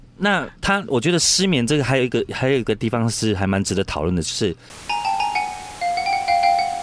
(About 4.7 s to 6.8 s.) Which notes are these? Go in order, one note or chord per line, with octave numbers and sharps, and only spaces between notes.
G#5 A#5
G5 A5
G#5 A#5
F#5 G#5
F5
F#5
G5
F#5
F5 G5
F5 G5
F#5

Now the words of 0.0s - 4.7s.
那他，我觉得失眠这个还有一个还有一个地方是还蛮值得讨论的，就是